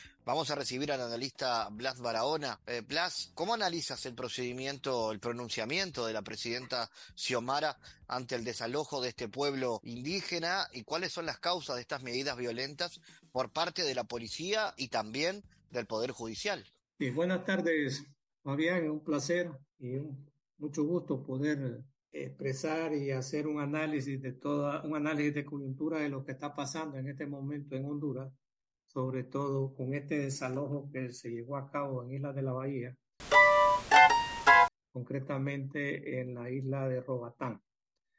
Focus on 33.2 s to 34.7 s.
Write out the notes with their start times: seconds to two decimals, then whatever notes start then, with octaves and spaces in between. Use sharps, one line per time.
33.32 D5 B5
33.91 C5 F#5 A5
34.10 A#5
34.47 B4 C5 F5 G#5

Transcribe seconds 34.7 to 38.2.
concretamente en la isla de Robatán.